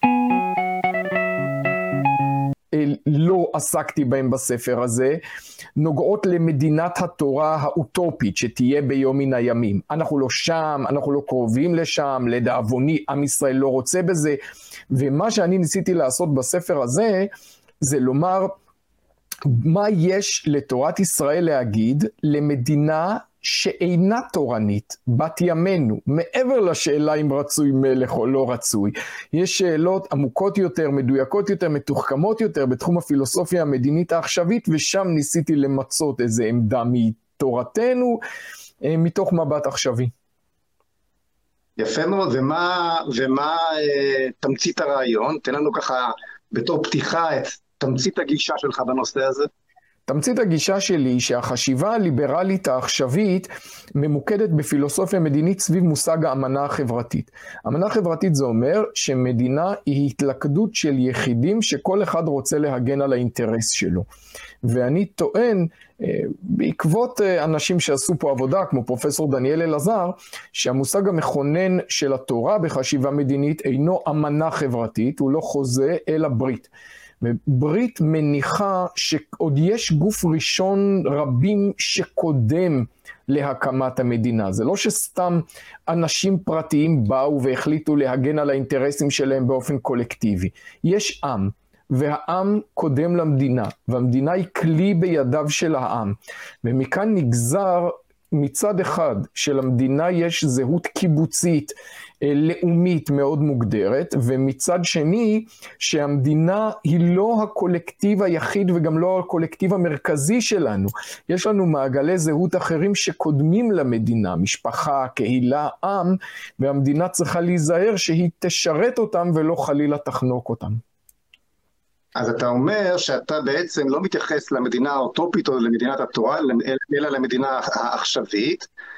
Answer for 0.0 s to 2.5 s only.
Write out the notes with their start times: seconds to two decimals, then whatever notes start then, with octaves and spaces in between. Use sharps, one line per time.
0.03 B3 G#5
0.30 F#3 G#5
0.57 F#3 F#5
0.84 F#3 F#5
0.94 E5
1.05 D5
1.11 F#3 E5
1.38 C#3
1.65 F#3 E5
1.92 C#3
2.05 G#5
2.19 C#3